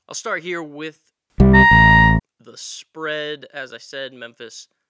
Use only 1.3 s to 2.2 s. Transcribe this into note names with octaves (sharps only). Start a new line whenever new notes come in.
C2 G3
A#5
A1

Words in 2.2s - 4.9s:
the spread. As I said, Memphis